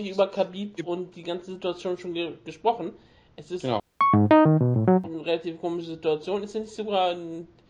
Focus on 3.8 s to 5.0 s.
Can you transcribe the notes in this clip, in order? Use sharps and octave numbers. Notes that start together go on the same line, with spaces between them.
C#6
G#2
D#4
D#3
B2
A2
F#3